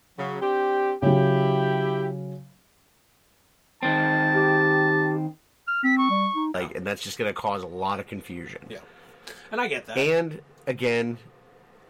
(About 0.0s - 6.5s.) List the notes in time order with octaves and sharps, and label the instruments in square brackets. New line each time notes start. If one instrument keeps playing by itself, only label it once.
[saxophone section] C#3 F#3
C4 D4 G4
[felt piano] C#3 F#3 [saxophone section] E4 G4
[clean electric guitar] D#3 C4 [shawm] A5
[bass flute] G4
[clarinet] F6
[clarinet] C4 [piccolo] B6
[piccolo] C#6
[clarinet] G3
D#4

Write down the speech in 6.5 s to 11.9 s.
Like and that's just going to cause a lot of confusion. Yeah. And I get that. And again,